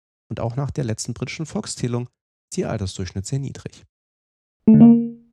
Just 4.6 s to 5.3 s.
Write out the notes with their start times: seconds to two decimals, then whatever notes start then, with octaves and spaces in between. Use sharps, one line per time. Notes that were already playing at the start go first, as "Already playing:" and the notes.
4.68 A3
4.74 D3
4.81 A#3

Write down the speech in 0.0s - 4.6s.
Und auch nach der letzten britischen Volkszählung ist ihr Altersdurchschnitt sehr niedrig.